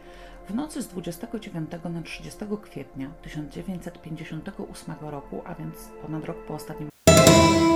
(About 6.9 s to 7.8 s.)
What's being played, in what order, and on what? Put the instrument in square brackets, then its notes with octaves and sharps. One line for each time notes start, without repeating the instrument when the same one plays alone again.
[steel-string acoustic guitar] E5
C5
E4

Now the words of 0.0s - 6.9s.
W nocy z 29 na 30 kwietnia 1958 roku, a więc ponad rok po ostatnim